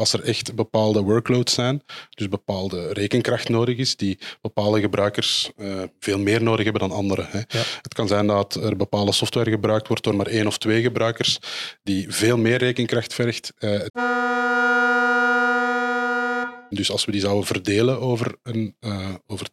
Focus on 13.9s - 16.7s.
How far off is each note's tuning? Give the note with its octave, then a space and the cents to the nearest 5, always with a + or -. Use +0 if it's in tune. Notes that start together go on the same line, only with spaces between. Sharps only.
B3 +0 A#4 +45